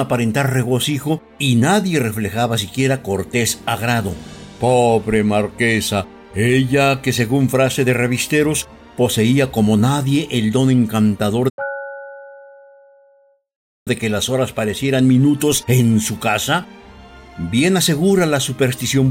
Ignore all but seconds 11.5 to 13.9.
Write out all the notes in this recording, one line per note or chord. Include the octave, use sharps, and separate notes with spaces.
C#5 G#5 F6 F#6